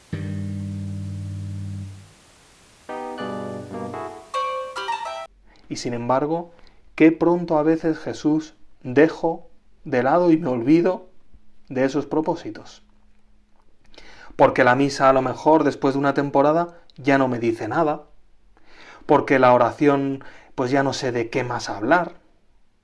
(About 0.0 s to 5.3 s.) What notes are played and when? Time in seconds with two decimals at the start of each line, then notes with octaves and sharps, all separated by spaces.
0.12 G2 D#3 G3
2.89 B3 D#4 G4
3.18 G2 B2 G#4 D5 F#6
3.70 G2 B2 A#3
3.94 E4 F#4 G#4 A4
4.34 C5 D5 C#6
4.76 G4 B5 F6
4.88 A5 A#5
5.05 E5 G5